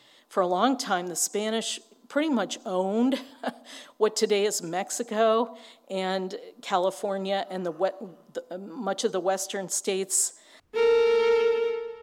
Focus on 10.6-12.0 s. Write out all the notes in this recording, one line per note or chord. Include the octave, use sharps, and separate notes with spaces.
A4 A#4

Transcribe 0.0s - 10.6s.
For a long time, the Spanish pretty much owned what today is Mexico and California and the, the much of the western states